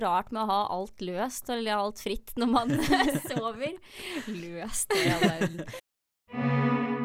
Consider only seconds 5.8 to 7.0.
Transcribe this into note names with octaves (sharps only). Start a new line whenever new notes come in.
C#3 A#3 B3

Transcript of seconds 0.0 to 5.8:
rart med å ha alt løst eller alt fritt når man sover. Løst, i all verden.